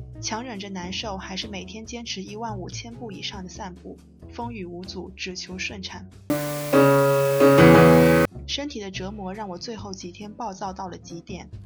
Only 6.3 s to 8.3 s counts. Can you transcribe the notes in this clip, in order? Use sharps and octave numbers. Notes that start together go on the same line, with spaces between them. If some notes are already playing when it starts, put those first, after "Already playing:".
Already playing: D3 D4
C#3 C#4
C#3 C#4
E2 E3
E2 E3